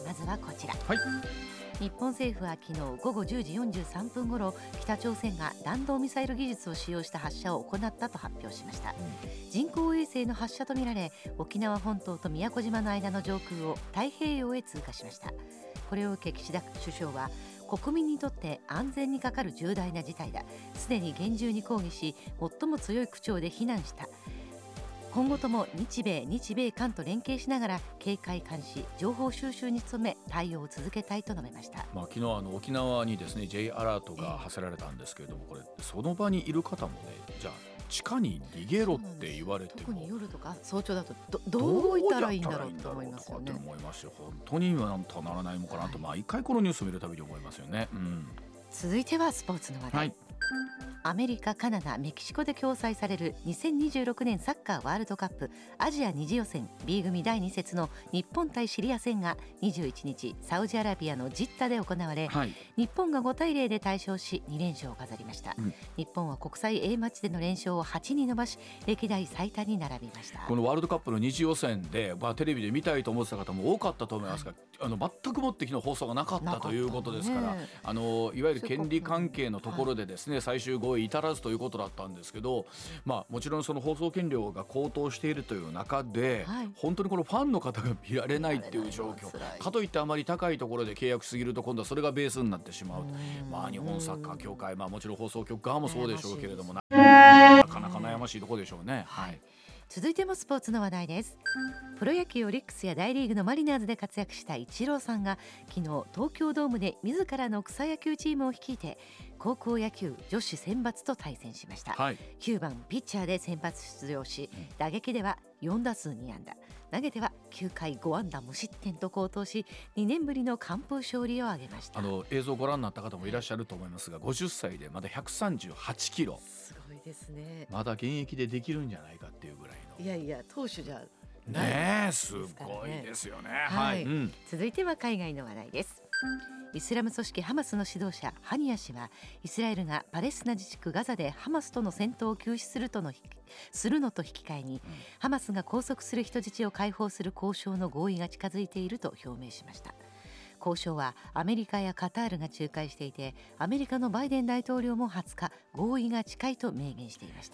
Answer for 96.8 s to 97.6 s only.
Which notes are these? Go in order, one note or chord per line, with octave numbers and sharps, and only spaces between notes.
C#4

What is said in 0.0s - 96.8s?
まずはこちら。はい。日本政府は昨日午後10時43分ごろ北朝鮮が弾道ミサイル技術を使用した発射を行ったと発表しました。人工衛星の発射とみられ沖縄本島と宮古島の間の上空を太平洋へ通過しました。これを受け岸田首相は国民にとって安全にかかる重大な事態だ。すでに厳重に抗議し最も強い口調で非難した。今後とも日米日米韓と連携しながら警戒監視情報収集に努め対応を続けたいと述べました。まあ、昨日あの沖縄にですね J アラートが発せられたんですけれどもこれその場にいる方もね じゃあ地下に逃げろって言われて特もに夜とか早朝だとどどう動いたらいいんだろうと思いますよね。思いますよ。本当になんとかならないのかなと毎回このニュースを見るたびに思いますよね。うん、続いてはスポーツの話題、はい アメリカカナダメキシコで共催される2026年サッカーワールドカップアジア2次予選 B 組第2節の日本対シリア戦が21日サウジアラビアのジッタで行われ、はい。日本が5対0で大勝し2連勝を飾りました、うん。日本は国際 A マッチでの連勝を8に伸ばし歴代最多に並びました。このワールドカップの二次予選で、まあ、テレビで見たいと思ってた方も多かったと思いますが、あの全くもって昨日放送がなかったということですから、あのいわゆる権利関係のところでですね、最終合意至らずということだったんですけど、まあ、もちろんその放送権料が高騰しているという中で、はい。本当にこのファンの方が見られないっていう状況。かといってあまり高いところで契約しすぎると今度はそれがベースになってしまう。まあ、日本サッカー協会、まあ、もちろん放送局側もそうでしょうけれども、ね。